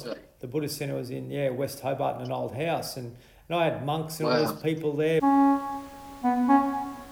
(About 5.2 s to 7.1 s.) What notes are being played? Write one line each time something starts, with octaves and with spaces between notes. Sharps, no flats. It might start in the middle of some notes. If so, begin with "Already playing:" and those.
C#4
B3
C#4